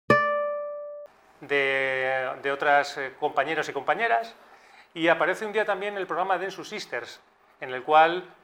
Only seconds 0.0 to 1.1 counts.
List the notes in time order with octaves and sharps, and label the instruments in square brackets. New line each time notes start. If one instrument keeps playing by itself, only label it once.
[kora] D5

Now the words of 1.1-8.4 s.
de, de otras eh, compañeros y compañeras y aparece un día también el programa Densu Sisters, en el cual